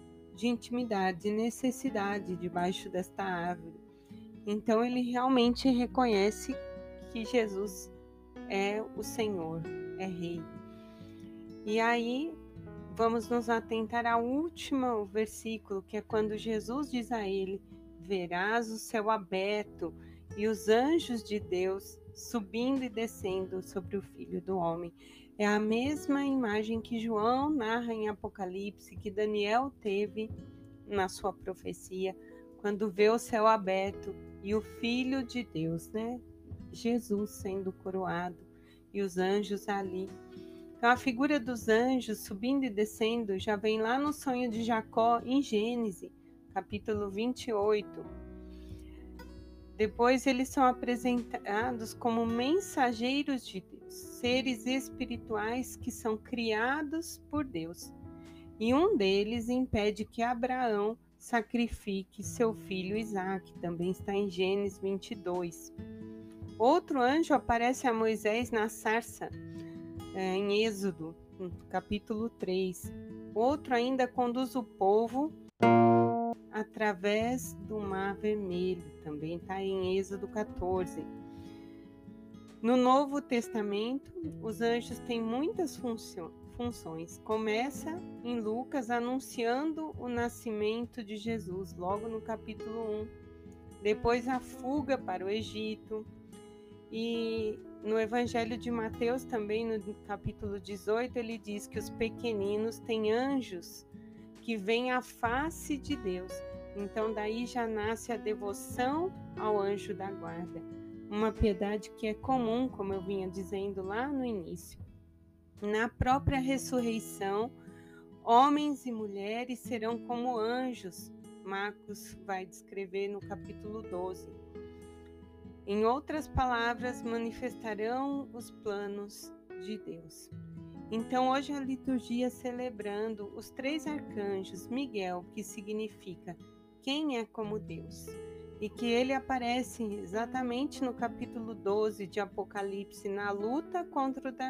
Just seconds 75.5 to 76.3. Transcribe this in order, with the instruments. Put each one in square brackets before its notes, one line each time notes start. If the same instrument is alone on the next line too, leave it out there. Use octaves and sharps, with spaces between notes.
[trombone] A#2 [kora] A#3 [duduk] F4